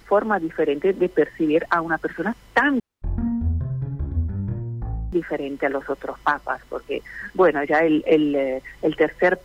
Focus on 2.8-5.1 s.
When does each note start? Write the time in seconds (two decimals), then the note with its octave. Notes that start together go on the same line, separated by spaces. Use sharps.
3.04 F1
3.18 A#3
3.41 E2
3.61 C3
3.82 C#3
3.99 C#2
4.11 E2
4.29 G2
4.48 A#2
4.82 A1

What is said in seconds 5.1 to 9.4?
diferente a los otros papas, porque, bueno, ya el, el, eh, el tercer